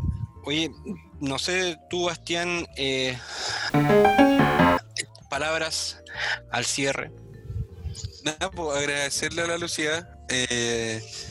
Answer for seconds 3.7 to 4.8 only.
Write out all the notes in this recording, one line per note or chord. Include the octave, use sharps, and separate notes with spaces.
D3
G#3
G5
C#4
D2
F2